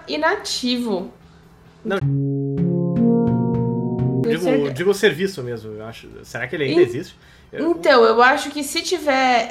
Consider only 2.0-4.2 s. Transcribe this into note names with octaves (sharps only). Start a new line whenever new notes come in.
C#3
F3
A#3
B2
B2
C3